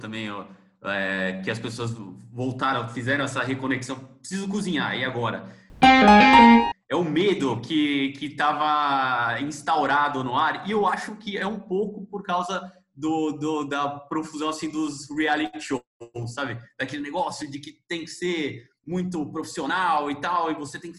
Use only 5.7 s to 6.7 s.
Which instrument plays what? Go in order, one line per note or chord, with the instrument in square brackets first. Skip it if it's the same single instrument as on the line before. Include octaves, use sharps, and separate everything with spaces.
[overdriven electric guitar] C4 [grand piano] G5
[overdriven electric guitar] G#3
[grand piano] G#5
[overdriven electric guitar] C4
[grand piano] A#5
[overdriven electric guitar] A#3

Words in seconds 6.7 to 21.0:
É o medo que estava instaurado no ar, e eu acho que é um pouco por causa do, do, da profusão assim, dos reality shows, sabe? Daquele negócio de que tem que ser muito profissional e tal, e você tem que